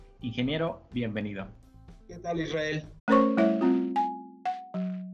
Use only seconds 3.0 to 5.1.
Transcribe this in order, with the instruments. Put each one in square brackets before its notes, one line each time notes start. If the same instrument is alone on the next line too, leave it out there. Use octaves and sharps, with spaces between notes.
[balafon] A3 C#4 A#4 C5 C#5 C#6
G3 A3 E4 C#5 E5
G3 C4 F4
G#5
F#5
F#3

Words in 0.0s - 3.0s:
Ingeniero, bienvenido. ¿Qué tal Israel?